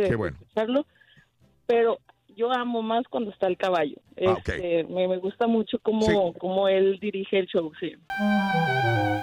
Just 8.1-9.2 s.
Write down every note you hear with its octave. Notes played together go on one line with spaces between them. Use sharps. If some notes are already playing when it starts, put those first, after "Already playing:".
Already playing: G5
G#3
G3
E3
C3
A#2
G#2